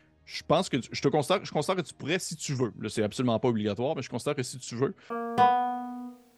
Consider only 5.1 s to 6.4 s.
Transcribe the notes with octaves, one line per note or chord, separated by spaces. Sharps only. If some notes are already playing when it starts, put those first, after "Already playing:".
Already playing: A#3
B3